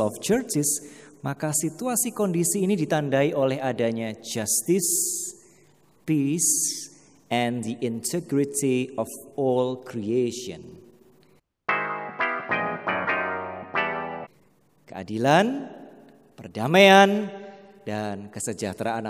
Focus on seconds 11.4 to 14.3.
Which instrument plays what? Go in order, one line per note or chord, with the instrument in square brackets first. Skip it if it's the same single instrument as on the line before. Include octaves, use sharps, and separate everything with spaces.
[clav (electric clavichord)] D#3 G#3 E4 F#4 C5 E5
B3 E4 G4 F5 G5
A#1 E2 G#3 D#5 G5
F#2 A2 F#3 C#4 D#4 D5
F#2 D#4 F4 G4 A#4
E2 G3 G4 E5 F#5 A5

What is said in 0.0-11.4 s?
of Churches, maka situasi kondisi ini ditandai oleh adanya justice, peace, and the integrity of all creation.